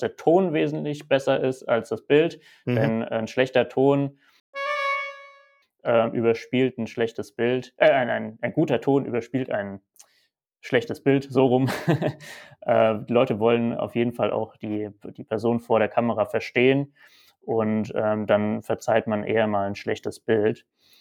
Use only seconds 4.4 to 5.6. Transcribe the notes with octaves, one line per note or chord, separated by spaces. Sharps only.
C#5
D5
C#5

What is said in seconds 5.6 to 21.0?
äh, überspielt ein schlechtes Bild, äh, ein, ein, ein guter Ton überspielt ein schlechtes Bild, so rum. äh, die Leute wollen auf jeden Fall auch die, die Person vor der Kamera verstehen und ähm, dann verzeiht man eher mal ein schlechtes Bild.